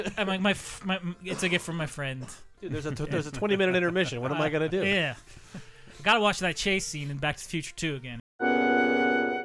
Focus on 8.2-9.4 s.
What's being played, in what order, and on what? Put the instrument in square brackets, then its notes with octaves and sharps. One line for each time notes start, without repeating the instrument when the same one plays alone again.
[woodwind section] C#2 G2 A#2 B3 C#4 F#5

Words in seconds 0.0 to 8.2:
I'm like, my, f- my, it's a gift from my friend. Dude, there's a t- there's a 20 minute intermission. What am I gonna do? Yeah. Gotta watch that chase scene in Back to the Future 2 again.